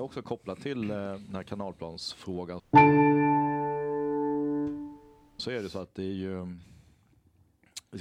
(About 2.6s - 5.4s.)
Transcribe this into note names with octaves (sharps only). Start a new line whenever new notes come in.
D3 A5 D7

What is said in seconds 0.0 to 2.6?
också kopplat till eh, den här kanalplansfrågan